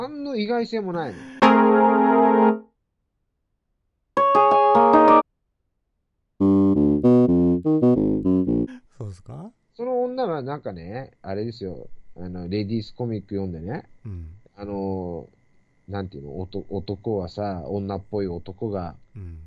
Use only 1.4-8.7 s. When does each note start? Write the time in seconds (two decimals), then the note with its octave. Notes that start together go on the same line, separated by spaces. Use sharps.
1.42 A3 C4 G#4 A#4
4.17 C#5
4.35 G#4
4.51 G#5
4.75 A#3
4.93 D#4
5.08 D5
6.40 G2
6.75 D2
7.04 B2
7.28 F2
7.65 D#3
7.82 B2
7.96 G#1
8.24 F#2
8.47 A#1